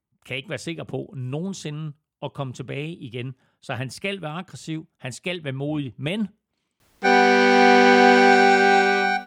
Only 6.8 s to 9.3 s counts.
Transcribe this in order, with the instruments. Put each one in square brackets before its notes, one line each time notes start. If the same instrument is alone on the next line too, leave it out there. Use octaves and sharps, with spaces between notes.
[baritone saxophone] G3 [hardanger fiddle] B3 [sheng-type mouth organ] F#5 G5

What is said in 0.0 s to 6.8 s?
kan ikke være sikker på nogensinde at komme tilbage igen. Så han skal være aggressiv, han skal være modig, men